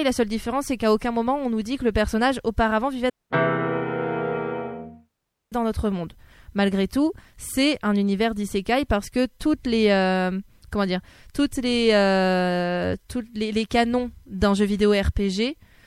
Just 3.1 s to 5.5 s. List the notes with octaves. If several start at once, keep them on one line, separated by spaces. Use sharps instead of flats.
E2 C3 E3 A#3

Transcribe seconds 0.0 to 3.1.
La seule différence, c'est qu'à aucun moment on nous dit que le personnage auparavant vivait